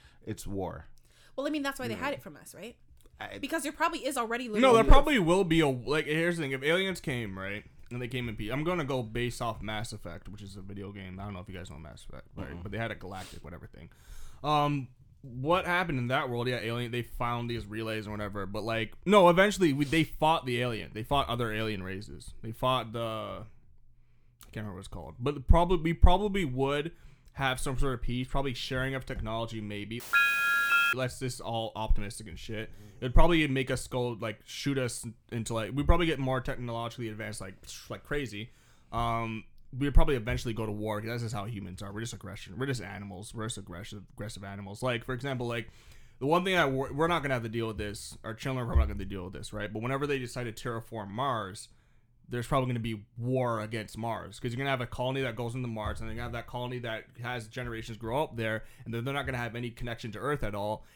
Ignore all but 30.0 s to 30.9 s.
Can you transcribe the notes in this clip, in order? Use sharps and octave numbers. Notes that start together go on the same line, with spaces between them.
F6 G#6 D#7 F7
F6 E7